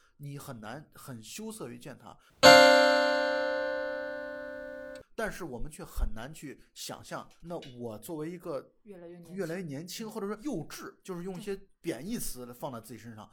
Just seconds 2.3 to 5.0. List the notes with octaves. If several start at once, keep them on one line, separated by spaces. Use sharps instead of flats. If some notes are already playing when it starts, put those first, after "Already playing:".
C4 D4 F5